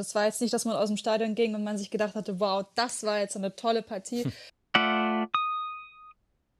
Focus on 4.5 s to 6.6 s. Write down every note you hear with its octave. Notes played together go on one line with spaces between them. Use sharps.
A3 F4 D5 E5 F#5
D#6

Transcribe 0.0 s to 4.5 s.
Es war jetzt nicht, dass man aus dem Stadion ging und man sich gedacht hatte, wow, das war jetzt eine tolle Partie, hm.